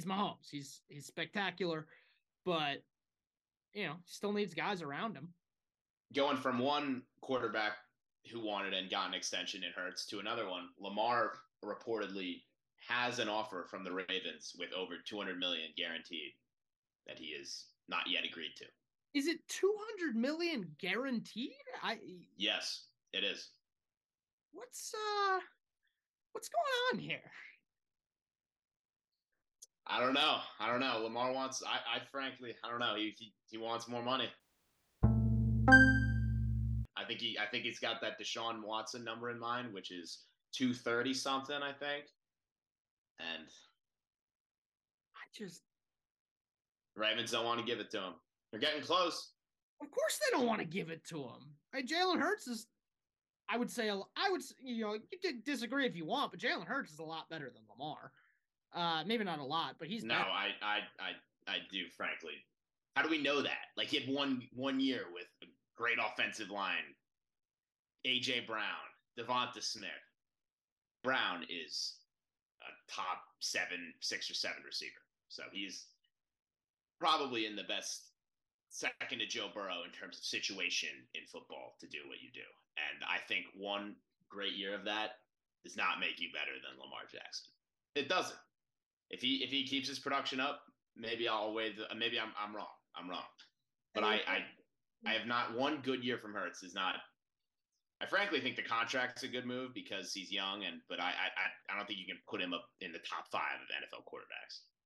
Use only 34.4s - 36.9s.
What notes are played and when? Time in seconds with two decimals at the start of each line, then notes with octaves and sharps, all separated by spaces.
35.03 C2 A#2 A3
35.68 C4 G6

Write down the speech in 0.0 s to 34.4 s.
Mahomes. He's he's spectacular, but you know, still needs guys around him. Going from one quarterback who wanted and got an extension in Hurts to another one, Lamar reportedly has an offer from the Ravens with over 200 million guaranteed that he is not yet agreed to. Is it 200 million guaranteed? I Yes, it is. What's uh what's going on here? I don't know. I don't know. Lamar wants. I, I frankly, I don't know. He, he he wants more money.